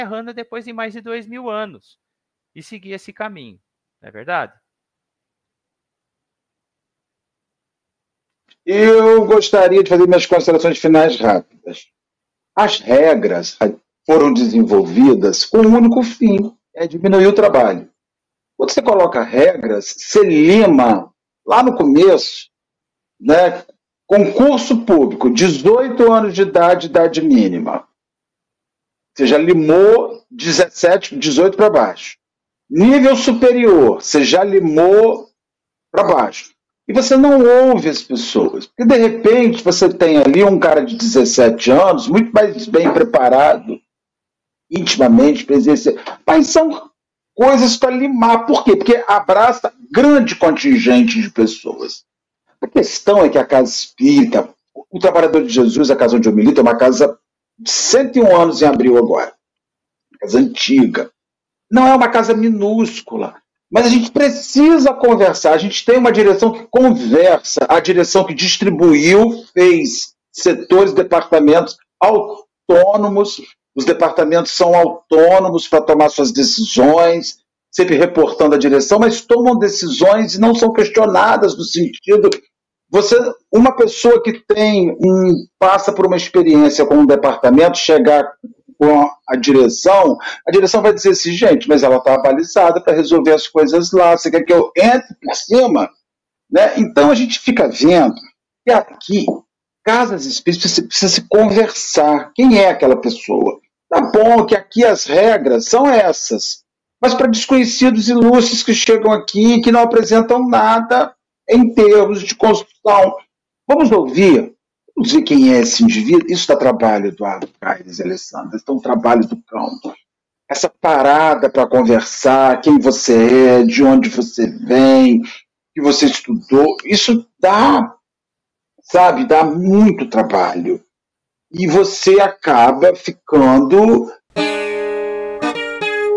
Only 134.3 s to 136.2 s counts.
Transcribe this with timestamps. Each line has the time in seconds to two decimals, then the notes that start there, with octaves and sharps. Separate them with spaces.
134.36 G#3 D4 G#4
135.42 A#3 D4
135.55 A#4
135.81 G#4